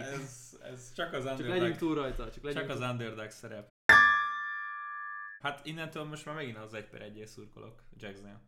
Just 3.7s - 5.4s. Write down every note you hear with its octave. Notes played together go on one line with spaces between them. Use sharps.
D6 G#6 A6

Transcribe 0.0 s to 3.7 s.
Ez, ez csak az Csak underdog. legyünk túl rajta. Csak, legyünk Csak az underdog szerep.